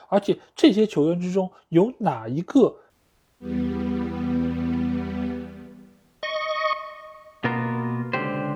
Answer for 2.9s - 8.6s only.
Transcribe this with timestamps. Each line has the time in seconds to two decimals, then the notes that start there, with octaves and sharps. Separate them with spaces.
3.39 E2 G3 B3
6.23 D#5 C#6
7.44 B2 A#3 B3 F4 F#4 A#4
8.13 C#2 D3 G4 C5